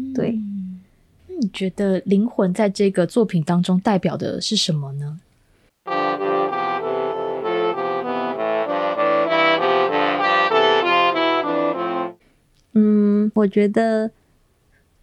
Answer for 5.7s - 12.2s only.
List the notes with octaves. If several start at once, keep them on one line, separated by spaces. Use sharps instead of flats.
G2 D3 F3 G4
G2 D3 F3 G4
E2 C3 F3 G4
E2 C3 E3 A4
F2 C3 E3
A2 F3 A4
E2 C3 F3 G4
F2 C3 E3 B3
A2 E3 A3
G2 F3 D4
A2 E3 D4
G2 E3 E4
E2 C3 F3 G4
G2 D3 F3 A4
G2 F3 G4
E2 C3 E3 A4
F2 C3 F3 F4
E2 B2 E4
F2 E3 D4
A2 F3 C4